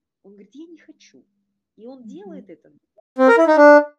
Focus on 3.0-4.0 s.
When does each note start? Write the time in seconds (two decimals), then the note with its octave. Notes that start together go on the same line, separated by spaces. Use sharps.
3.19 C4
3.28 A#4
3.38 E4
3.47 D#4
3.57 D4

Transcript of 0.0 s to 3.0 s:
он говорит, я не хочу. И он mm-hmm. делает это,